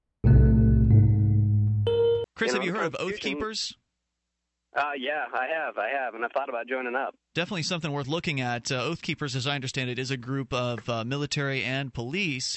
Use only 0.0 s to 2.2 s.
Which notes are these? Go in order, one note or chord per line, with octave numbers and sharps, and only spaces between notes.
B1 A2 C3 A3
G#2
A#4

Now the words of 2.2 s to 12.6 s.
Chris, know, have you heard of Oath Keepers? Uh, yeah, I have, I have, and I've thought about joining up. Definitely something worth looking at. Uh, Oath Keepers, as I understand it, is a group of uh, military and police